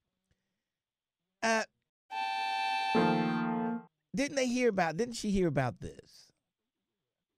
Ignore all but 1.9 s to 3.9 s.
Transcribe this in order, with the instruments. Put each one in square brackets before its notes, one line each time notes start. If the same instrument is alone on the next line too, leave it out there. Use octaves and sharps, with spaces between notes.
[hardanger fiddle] G5 A5
[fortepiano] D#3 F3 A3 [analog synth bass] A#3